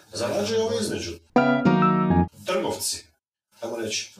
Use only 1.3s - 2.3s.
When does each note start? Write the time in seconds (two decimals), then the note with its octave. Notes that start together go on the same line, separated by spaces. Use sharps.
1.36 C#3 B3 E5 G5 F6
1.65 D#3 F#3 A#3 D#4
1.82 E6
2.10 F2 G#5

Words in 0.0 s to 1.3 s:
Zarađuje ovo između,